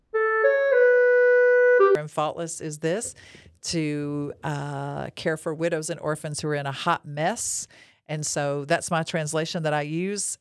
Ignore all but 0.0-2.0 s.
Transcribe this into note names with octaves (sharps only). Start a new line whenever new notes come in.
A4
C#5
B4
G4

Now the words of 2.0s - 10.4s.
and faultless is this: to uh, care for widows and orphans who are in a hot mess and so that's my translation that I use.